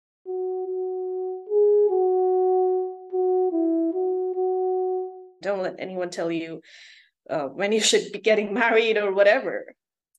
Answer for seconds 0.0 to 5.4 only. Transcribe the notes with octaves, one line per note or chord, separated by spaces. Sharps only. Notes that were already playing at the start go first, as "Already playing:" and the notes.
F#4
F#4
G#4
F#4
F#4
E4
F#4
F#4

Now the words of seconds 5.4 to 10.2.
Don't let anyone tell you uh, when you should be getting married or whatever.